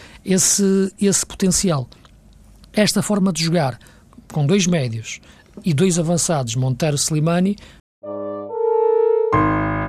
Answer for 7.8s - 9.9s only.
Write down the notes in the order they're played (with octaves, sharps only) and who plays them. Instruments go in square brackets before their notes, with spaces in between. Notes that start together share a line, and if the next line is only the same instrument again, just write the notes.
[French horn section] G#2 D5
A4 A#4
[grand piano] G#1 D#3 C6